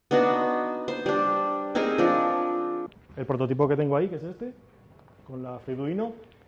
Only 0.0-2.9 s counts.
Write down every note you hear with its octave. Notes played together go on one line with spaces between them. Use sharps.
B3 D4 D#4 F#4
C5
G3 D4
C4 D#4 G#4 A#4
F3 D4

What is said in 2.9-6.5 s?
el prototipo que tengo ahí, que es este, con la Arduino,